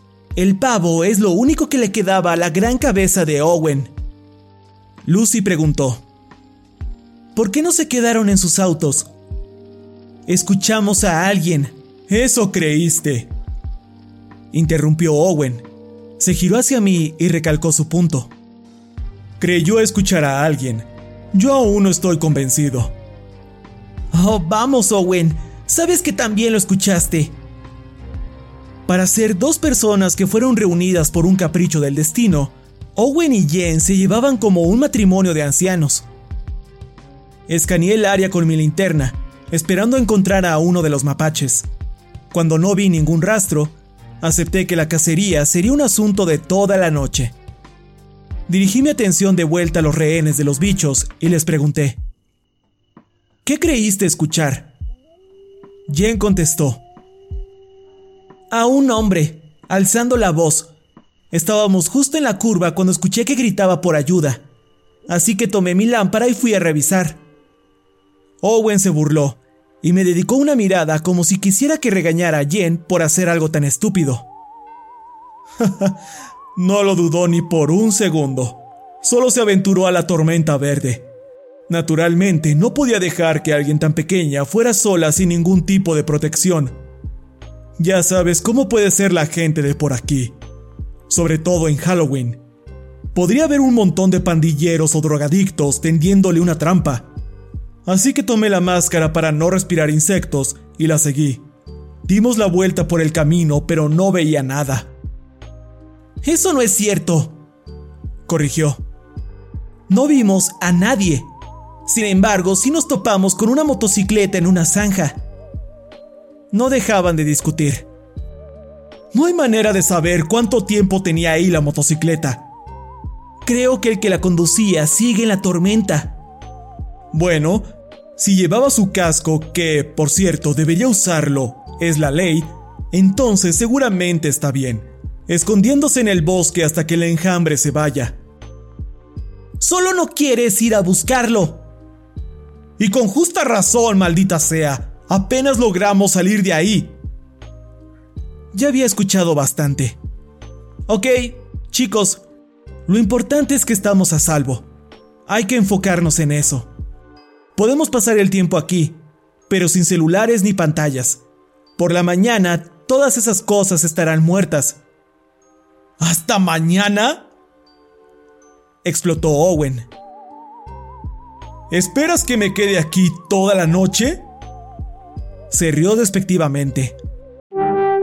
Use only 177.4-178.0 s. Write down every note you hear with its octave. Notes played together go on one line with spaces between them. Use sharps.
G#2 D#3 G3 G4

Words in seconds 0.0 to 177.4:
El pavo es lo único que le quedaba a la gran cabeza de Owen. Lucy preguntó, ¿por qué no se quedaron en sus autos? Escuchamos a alguien. Eso creíste interrumpió Owen. Se giró hacia mí y recalcó su punto. Creyó escuchar a alguien. Yo aún no estoy convencido. Oh, vamos, Owen. Sabes que también lo escuchaste. Para ser dos personas que fueron reunidas por un capricho del destino, Owen y Jen se llevaban como un matrimonio de ancianos. Escaneé el área con mi linterna, esperando encontrar a uno de los mapaches. Cuando no vi ningún rastro, acepté que la cacería sería un asunto de toda la noche. Dirigí mi atención de vuelta a los rehenes de los bichos y les pregunté, ¿Qué creíste escuchar? Jen contestó, a un hombre, alzando la voz. Estábamos justo en la curva cuando escuché que gritaba por ayuda, así que tomé mi lámpara y fui a revisar. Owen se burló y me dedicó una mirada como si quisiera que regañara a Jen por hacer algo tan estúpido. no lo dudó ni por un segundo. Solo se aventuró a la tormenta verde. Naturalmente, no podía dejar que alguien tan pequeña fuera sola sin ningún tipo de protección. Ya sabes cómo puede ser la gente de por aquí, sobre todo en Halloween. Podría haber un montón de pandilleros o drogadictos tendiéndole una trampa. Así que tomé la máscara para no respirar insectos y la seguí. Dimos la vuelta por el camino, pero no veía nada. Eso no es cierto, corrigió. No vimos a nadie. Sin embargo, sí nos topamos con una motocicleta en una zanja. No dejaban de discutir. No hay manera de saber cuánto tiempo tenía ahí la motocicleta. Creo que el que la conducía sigue en la tormenta. Bueno, si llevaba su casco, que, por cierto, debería usarlo, es la ley, entonces seguramente está bien, escondiéndose en el bosque hasta que el enjambre se vaya. Solo no quieres ir a buscarlo. Y con justa razón, maldita sea, apenas logramos salir de ahí. Ya había escuchado bastante. Ok, chicos, lo importante es que estamos a salvo. Hay que enfocarnos en eso. Podemos pasar el tiempo aquí, pero sin celulares ni pantallas. Por la mañana, todas esas cosas estarán muertas. ¿Hasta mañana? explotó Owen. ¿Esperas que me quede aquí toda la noche? Se rió despectivamente.